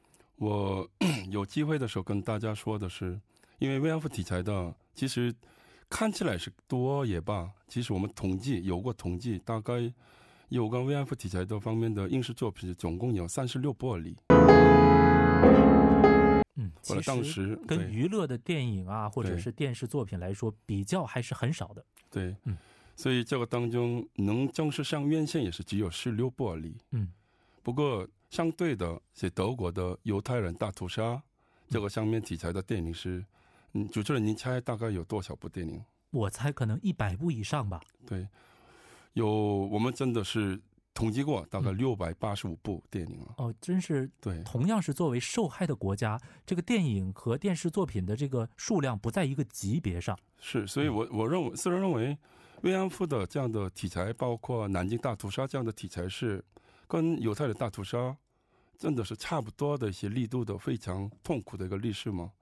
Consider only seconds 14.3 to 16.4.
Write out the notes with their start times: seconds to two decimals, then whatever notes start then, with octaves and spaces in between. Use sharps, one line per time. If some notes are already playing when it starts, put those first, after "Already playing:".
Already playing: E2 C#3 F3 A3 B4
14.48 G#4
15.42 C#2 C#3 F3 A3 C4
16.04 G#4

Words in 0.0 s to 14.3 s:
我有机会的时候跟大家说的是，因为慰安妇题材的其实。看起来是多也罢，其实我们统计有过统计，大概有关慰安妇题材的方面的影视作品总共有三十六部里。